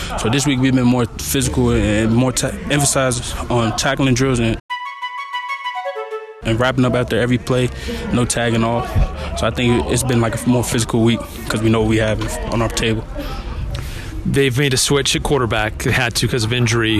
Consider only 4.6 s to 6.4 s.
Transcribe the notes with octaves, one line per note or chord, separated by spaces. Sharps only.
B5
C#6
B5
C#6
B5
C#6
B5
F#5
C#5
A4
A4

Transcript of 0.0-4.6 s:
So this week we've been more physical and more ta- emphasized on tackling drills and,